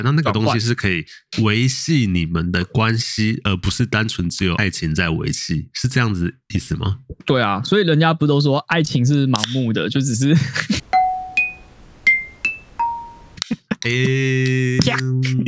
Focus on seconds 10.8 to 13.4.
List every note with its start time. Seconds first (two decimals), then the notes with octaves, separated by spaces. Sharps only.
10.93 F#5
11.37 D#7
12.07 C7
12.45 E7
12.79 A#5